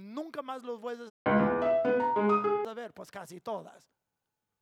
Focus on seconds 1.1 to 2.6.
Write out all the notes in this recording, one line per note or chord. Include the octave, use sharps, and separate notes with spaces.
C#2
E2
E5
B3
A#5
G#3
D#6
G#4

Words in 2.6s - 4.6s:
a ver, pues casi todas.